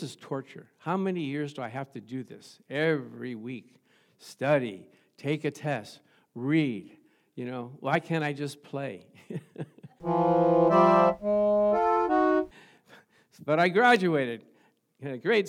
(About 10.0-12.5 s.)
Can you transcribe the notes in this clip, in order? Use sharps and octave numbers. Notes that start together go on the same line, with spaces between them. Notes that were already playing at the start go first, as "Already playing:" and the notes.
E3 F3
F3 G3 C5 D5 E5
G#3
F4 A4
D#4 F#4